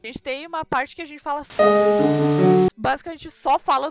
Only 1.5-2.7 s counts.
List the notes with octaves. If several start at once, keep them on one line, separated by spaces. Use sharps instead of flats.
G#3 D#5
G#3
D3
D3
F#3